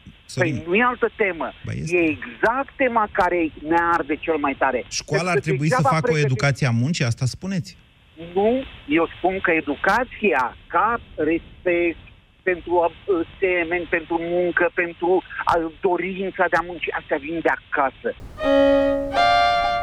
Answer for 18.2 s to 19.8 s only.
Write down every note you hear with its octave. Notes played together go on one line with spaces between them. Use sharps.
C#4 D#5
D5 F5 G5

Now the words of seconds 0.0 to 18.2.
Sorin, Păi nu e altă temă. Ba, este. E exact tema care ne arde cel mai tare. școala ar Pentru că trebui să degeaba facă o pregătim- educație a muncii? Asta spuneți? Nu, eu spun că educația ca respect pentru uh, semeni, pentru muncă, pentru uh, dorința de a munci, astea vin de acasă.